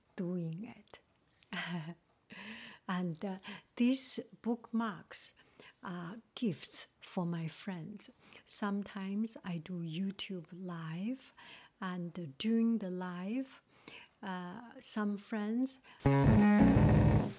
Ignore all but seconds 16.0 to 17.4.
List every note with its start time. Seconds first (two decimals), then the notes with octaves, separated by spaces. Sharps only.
16.06 C#3
16.24 G1 C#2 A2
16.37 G#3
16.60 B1 F#3 A3 C#4
16.75 A#1 D#2 G#2 D3